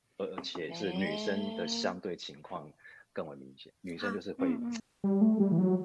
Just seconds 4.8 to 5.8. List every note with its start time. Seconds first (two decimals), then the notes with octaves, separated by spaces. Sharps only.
5.04 G3
5.21 A3
5.40 G3
5.52 E3
5.58 F#3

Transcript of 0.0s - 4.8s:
而而且是女生的相对情况更为明显，女生就是会